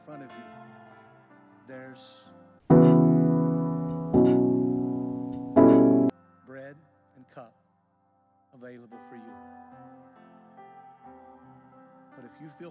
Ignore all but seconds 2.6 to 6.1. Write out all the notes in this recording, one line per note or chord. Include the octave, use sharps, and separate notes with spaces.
C#3 E3 B3 F#4 B4
B2 F#3 C#4 E4
B2 G3 C#4 E4 A4